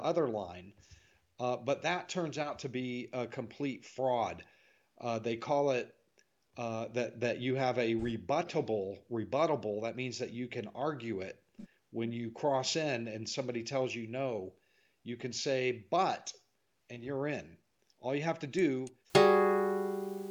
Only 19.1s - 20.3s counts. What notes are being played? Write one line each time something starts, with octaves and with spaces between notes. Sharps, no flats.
G3 F#4 G#4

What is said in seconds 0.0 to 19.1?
other line. Uh, but that turns out to be a complete fraud. Uh, they call it uh, that that you have a rebuttable rebuttable. That means that you can argue it when you cross in and somebody tells you no. You can say but, and you're in. All you have to do